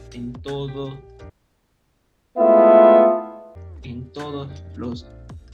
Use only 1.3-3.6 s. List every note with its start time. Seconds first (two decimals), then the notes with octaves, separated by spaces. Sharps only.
2.38 G#3 A3 B3 E4 F4 E5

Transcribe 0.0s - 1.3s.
en todo,